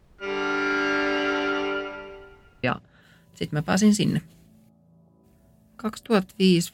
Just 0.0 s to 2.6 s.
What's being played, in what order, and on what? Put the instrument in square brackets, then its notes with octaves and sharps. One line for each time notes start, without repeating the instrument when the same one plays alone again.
[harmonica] D3 G3 F6